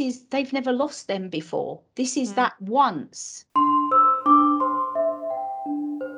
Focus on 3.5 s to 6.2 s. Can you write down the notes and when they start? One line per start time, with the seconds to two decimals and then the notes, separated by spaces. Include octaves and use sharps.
3.56 D4 C6
3.91 C5 E6
4.26 D4 D6
4.60 C5 C6
4.95 D4 E5
5.30 C5 G5
5.66 D4
6.01 C5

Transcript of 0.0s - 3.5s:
is they've never lost them before. This is mm. that once